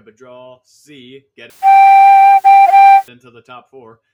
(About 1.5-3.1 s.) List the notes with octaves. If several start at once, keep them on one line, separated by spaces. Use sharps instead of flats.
G5
G5
F5
G5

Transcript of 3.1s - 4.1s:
into the top four,